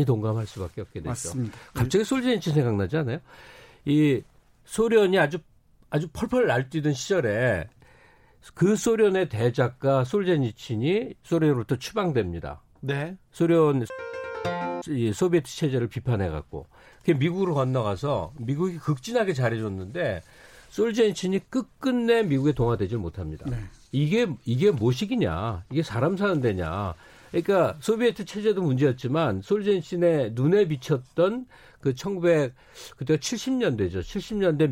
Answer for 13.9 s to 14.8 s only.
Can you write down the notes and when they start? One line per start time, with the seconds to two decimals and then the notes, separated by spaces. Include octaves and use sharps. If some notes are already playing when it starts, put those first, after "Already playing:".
Already playing: C5
13.99 A#4
14.13 C5
14.24 A#4
14.35 A4
14.45 F3 F4
14.61 C4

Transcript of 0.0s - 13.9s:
동감할 수밖에 없게 되죠. 맞습니다. 갑자기 솔제니친 생각나지 않아요? 이 소련이 아주 아주 펄펄 날뛰던 시절에 그 소련의 대작가 솔제니친이 소련으로부터 추방됩니다. 네. 소련